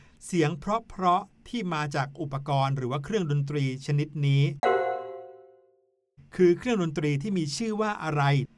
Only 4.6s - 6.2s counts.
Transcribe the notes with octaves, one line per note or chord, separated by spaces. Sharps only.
F#4 G4 A#4 C5 F5 F#5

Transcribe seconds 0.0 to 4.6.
เสียงเพราะๆ ที่มาจากอุปกรณ์หรือว่าเครื่องดนตรีชนิดนี้